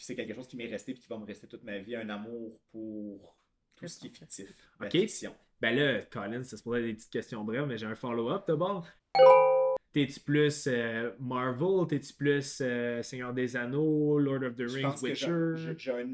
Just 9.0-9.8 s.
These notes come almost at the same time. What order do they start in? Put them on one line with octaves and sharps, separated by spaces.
G5 C5 A4 B5 G#5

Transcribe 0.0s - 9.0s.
c'est quelque chose qui m'est resté et qui va me rester toute ma vie, un amour pour tout ce qui est fictif, la Ok. fiction. Ben là, Colin, c'est être des petites questions brèves, mais j'ai un follow-up d'abord.